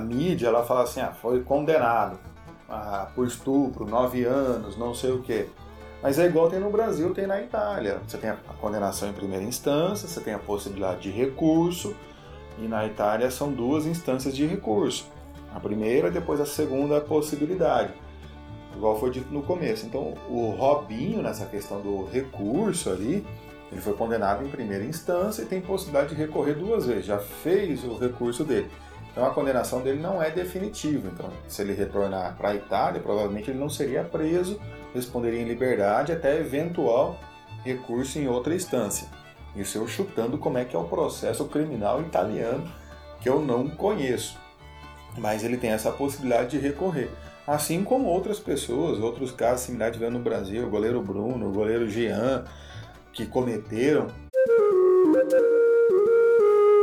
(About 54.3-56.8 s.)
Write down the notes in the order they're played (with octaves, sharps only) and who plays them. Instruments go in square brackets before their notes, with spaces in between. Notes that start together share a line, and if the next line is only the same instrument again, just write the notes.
[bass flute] C5
A#4
G#4
F#4
D#4
C5
C5
A#4
F#4
G#4
A#4
G#4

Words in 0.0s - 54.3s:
a mídia, ela fala assim, ah, foi condenado ah, por estupro, nove anos, não sei o quê. Mas é igual tem no Brasil, tem na Itália. Você tem a condenação em primeira instância, você tem a possibilidade de recurso, e na Itália são duas instâncias de recurso. A primeira, depois a segunda possibilidade igual foi dito no começo. Então, o Robinho, nessa questão do recurso ali, ele foi condenado em primeira instância e tem possibilidade de recorrer duas vezes. Já fez o recurso dele. Então, a condenação dele não é definitiva. Então, se ele retornar para a Itália, provavelmente ele não seria preso, responderia em liberdade até eventual recurso em outra instância. Isso eu chutando como é que é o processo criminal italiano, que eu não conheço. Mas ele tem essa possibilidade de recorrer. Assim como outras pessoas, outros casos similares tivemos no Brasil, o goleiro Bruno, o goleiro Jean, que cometeram